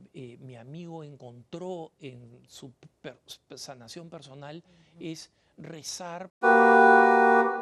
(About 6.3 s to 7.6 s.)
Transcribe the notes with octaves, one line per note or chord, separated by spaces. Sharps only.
A#3 F#4 G4 B4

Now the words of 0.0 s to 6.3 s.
eh, mi amigo encontró en su sanación personal es rezar